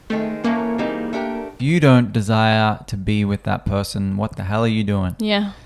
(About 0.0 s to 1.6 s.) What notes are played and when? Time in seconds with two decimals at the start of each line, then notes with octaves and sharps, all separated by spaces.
0.10 D#3 G#3 A3 C4
0.44 A2 E3 A3 A#3 C#4
0.78 E3 G3 C4 D#4 G#4
1.13 A3 D4 G4 A#4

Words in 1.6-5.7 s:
you don't desire to be with that person, what the hell are you doing? Yeah.